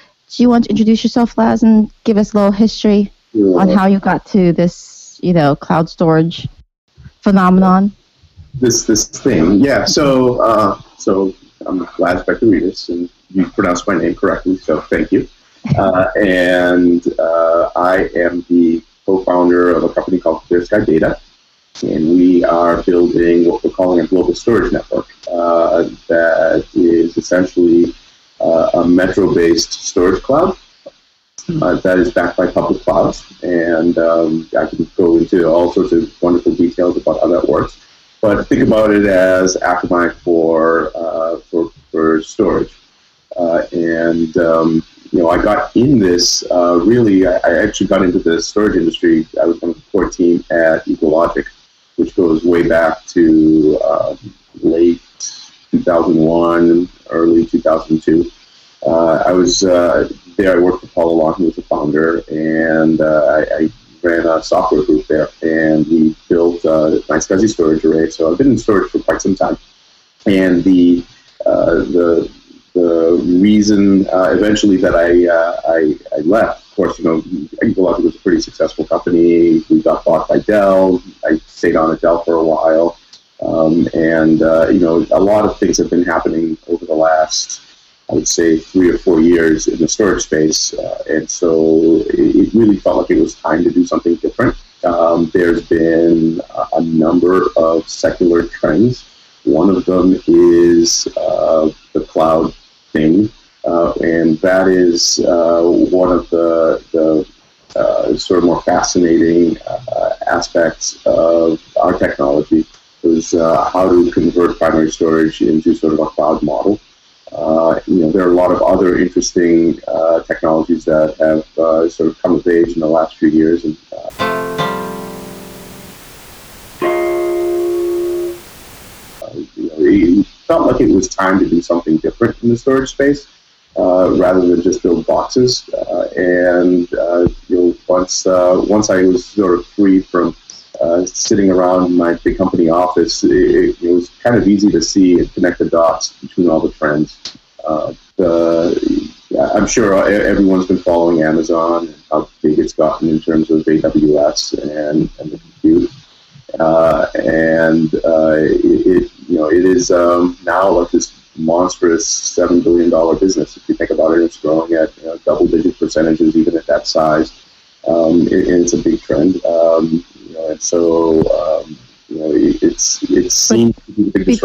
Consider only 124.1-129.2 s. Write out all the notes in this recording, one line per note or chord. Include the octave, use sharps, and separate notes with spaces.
C3 F3 A3
F3 G3
F4 G#4 C#5 D#5 F5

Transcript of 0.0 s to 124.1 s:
Do you want to introduce yourself, Laz, and give us a little history yeah. on how you got to this, you know, cloud storage phenomenon? This this thing, yeah. So uh, so I'm Laz Vekiarides, and you pronounced my name correctly, so thank you. Uh, and uh, I am the co-founder of a company called ClearSky Data and we are building what we're calling a global storage network uh, that is essentially uh, a metro-based storage cloud uh, that is backed by public clouds. And um, I can go into all sorts of wonderful details about how that works. But think about it as Akamai for uh, for, for storage. Uh, and um, you know, I got in this uh, really. I, actually got into the storage industry. I was on the core team at EqualLogic, which goes way back to uh, late 2001, early 2002. Uh, I was uh, there. I worked for Paula Long, who was the founder, and uh, I, I, ran a software group there, and we built uh, iSCSI storage array. So I've been in storage for quite some time, and the the the reason uh, eventually that I, uh, I, I left, of course, you know, EqualLogic was a pretty successful company. We got bought by Dell. I stayed on at Dell for a while, um, and uh, you know, a lot of things have been happening over the last, I would say, three or four years in the storage space, uh, and so it, it, really felt like it was time to do something different. Um, there's been a, a number of secular trends. One of them is uh, the cloud thing, uh, and that is uh, one of the, the uh, sort of more fascinating uh, aspects of our technology is uh, how to convert primary storage into sort of a cloud model. Uh, you know, there are a lot of other interesting technologies that have sort of come of age in the last few years, and